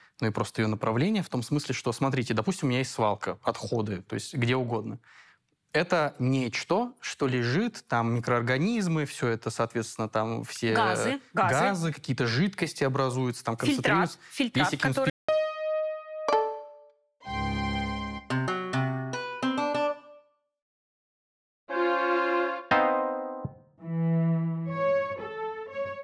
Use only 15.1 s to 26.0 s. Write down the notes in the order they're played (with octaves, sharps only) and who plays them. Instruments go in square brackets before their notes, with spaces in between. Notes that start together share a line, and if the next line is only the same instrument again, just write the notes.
[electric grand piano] D#5
[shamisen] A4 D5
[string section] C#2 G#2 G5 C6
[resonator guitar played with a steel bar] C3
F#3
C3
B4
C4
D4
D4
[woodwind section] C#4 C5 [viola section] F4
[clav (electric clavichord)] B3 C4 D#4 C5 D#5 F5
[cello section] E3
C#5
A4
C#5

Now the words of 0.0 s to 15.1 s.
ну и просто ее направление, в том смысле, что, смотрите, допустим, у меня есть свалка, отходы, то есть где угодно это нечто, что лежит, там микроорганизмы, все это, соответственно, там все газы, газы. газы какие-то жидкости образуются, там концентрируются. Фильтрат, Если который...